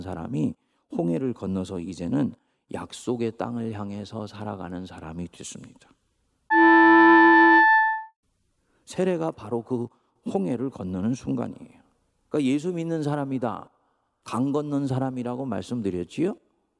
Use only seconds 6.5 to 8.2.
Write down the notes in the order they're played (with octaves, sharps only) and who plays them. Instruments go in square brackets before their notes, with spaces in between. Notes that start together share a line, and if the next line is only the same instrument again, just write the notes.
[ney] E4 [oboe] A5